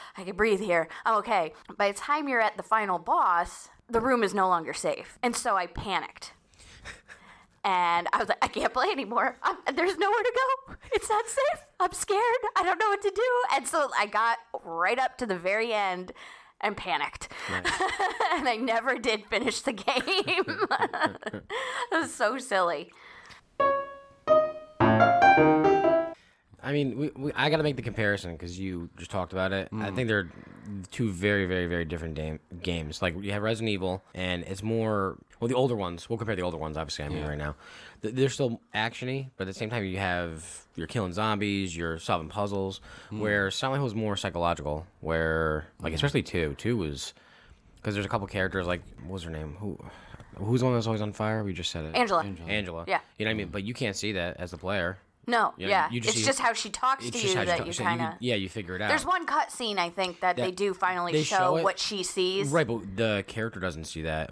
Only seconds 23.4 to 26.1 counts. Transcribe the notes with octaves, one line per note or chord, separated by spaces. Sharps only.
C#5
D#5
A2
F5
G5
D#3
G4
E4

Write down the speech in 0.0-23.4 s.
I can breathe here. I'm okay. By the time you're at the final boss, the room is no longer safe. And so I panicked. And I was like, I can't play anymore. I'm, there's nowhere to go. It's not safe. I'm scared. I don't know what to do. And so I got right up to the very end and panicked. and I never did finish the game. it was so silly.